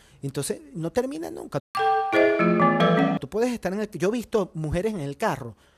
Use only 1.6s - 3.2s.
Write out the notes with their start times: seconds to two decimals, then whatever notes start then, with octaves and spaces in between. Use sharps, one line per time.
1.75 A4 G5 D6
2.13 E4 G#4 C5 D#5 E5
2.39 F3 A3 F4
2.60 E3 B3
2.80 F3 G3 A4 B4 D5 D6
2.97 C#4 F#5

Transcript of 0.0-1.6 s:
Entonces, no termina nunca.